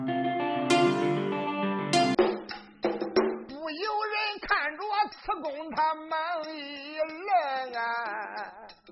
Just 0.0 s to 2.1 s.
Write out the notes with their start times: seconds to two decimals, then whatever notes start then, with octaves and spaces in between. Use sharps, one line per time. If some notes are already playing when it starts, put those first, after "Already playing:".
Already playing: C3
0.08 F4
0.24 F4
0.40 D4
0.55 C3
0.70 D3 F4 F5
0.86 G3
1.02 D3
1.16 G3
1.32 D4
1.47 D4
1.63 G3
1.79 D3
1.93 C3 F4 F5